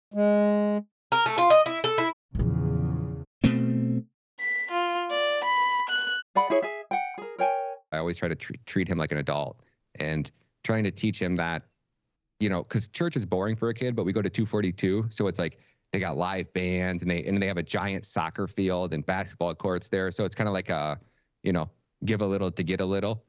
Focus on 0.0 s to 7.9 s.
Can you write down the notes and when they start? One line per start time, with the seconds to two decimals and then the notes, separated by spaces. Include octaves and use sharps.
0.14 G#3
1.12 A#4
1.26 A3
1.38 F4
1.50 D#5
1.66 E4
1.84 A4
1.98 E4
2.35 E2 A#2 C#3 F3
3.44 B2 A3 C4
4.40 B6
4.71 F4
5.10 D5
5.44 B5
5.89 F#6
6.35 G#4 D5 F#5 B5
6.50 E4 G#4 C#5
6.62 G#4 E5
6.91 F#5 G5
7.18 G#4 A#4
7.38 A#4 C#5 G5 G#5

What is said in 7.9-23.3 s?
I always try to treat treat him like an adult and trying to teach him that you know cuz church is boring for a kid, but we go to 242, so it's like they got live bands and they and they have a giant soccer field and basketball courts there. So it's kind of like a you know give a little to get a little.